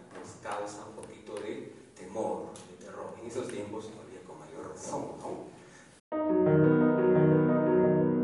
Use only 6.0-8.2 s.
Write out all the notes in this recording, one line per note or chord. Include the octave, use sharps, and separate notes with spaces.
D#4
F#3
D#3
B3
D#4
F#3
D#3
B3
D#4
F#3
D#3
B3